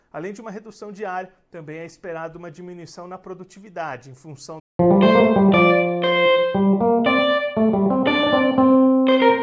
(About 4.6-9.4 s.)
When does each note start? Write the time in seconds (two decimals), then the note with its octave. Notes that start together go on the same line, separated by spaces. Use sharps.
4.79 F3
4.91 G3
5.02 A3 C5
5.15 A#3
5.20 A3
5.36 G3
5.53 F3 D5
6.04 C5
6.55 G3
6.81 A#3
7.06 C4 D5
7.57 A3
7.73 G3
7.90 C4
8.07 D4 D5
8.26 D4
8.33 C4
8.58 C4
9.08 C5
9.22 A#4